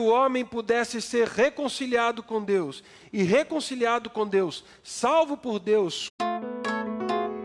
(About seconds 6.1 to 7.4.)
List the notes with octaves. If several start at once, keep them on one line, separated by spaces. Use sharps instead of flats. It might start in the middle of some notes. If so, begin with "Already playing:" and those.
A3 F4
B3
A3 A4 C#5
A3
F#4
F4 G#4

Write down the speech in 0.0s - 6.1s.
homem pudesse ser reconciliado com Deus, e reconciliado com Deus, salvo por Deus,